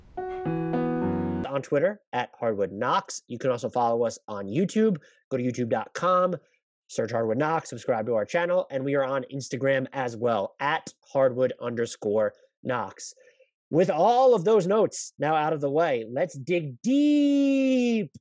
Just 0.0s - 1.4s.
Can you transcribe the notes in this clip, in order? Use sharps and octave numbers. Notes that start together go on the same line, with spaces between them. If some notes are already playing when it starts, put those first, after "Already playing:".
F#4
E3
B3
F#2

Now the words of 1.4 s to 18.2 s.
on Twitter at Hardwood Knocks. You can also follow us on YouTube. Go to youtube.com, search Hardwood Knocks, subscribe to our channel, and we are on Instagram as well at Hardwood underscore Knocks. With all of those notes now out of the way, let's dig deep